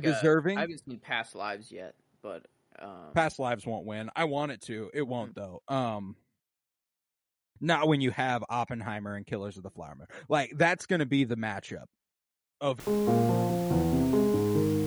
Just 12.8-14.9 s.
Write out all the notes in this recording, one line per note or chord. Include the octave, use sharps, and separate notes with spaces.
G#3
A#2
F3
F3
E2
C3
G#3
G#2
D#3